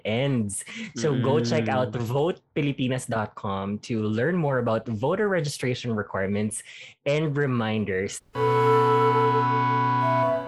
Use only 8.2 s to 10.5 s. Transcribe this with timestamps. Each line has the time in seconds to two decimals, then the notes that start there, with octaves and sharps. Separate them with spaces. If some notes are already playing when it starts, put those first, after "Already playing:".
8.35 B2 C#4 A4 B4
10.02 E5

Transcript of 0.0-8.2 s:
ends. So go Mm. check out votepilipinas.com to learn more about voter registration requirements and reminders.